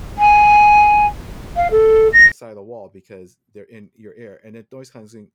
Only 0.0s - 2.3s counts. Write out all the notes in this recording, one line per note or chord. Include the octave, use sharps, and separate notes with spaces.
G#5
F5
A4
A#6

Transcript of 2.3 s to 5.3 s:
side of the wall because they're in your ear. And the noise canceling